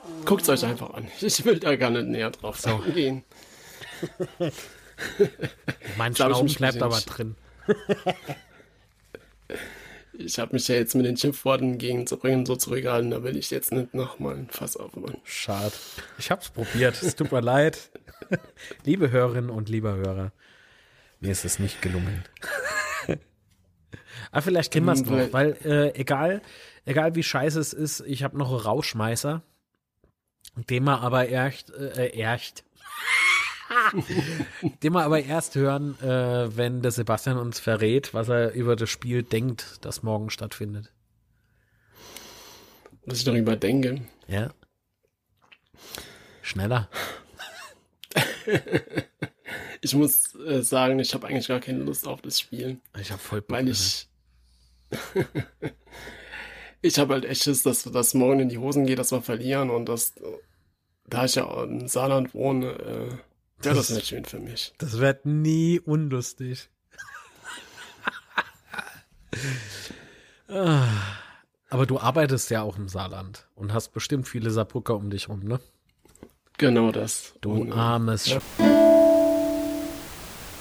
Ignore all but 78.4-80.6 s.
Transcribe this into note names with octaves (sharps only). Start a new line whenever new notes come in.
D4 E4